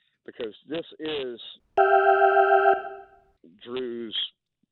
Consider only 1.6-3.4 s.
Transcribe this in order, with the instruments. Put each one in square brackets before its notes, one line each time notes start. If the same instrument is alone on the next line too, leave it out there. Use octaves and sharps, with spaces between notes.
[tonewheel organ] G4 E5 F5 G5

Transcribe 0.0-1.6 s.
because this is